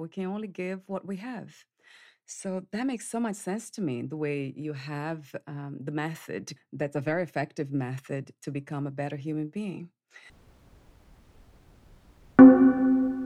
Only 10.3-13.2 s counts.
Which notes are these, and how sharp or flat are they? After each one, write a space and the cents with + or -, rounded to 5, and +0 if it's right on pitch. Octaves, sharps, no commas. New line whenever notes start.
C4 +0 F#4 -20 C5 -40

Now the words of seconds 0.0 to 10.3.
We can only give what we have. So that makes so much sense to me, the way you have um, the method that's a very effective method to become a better human being.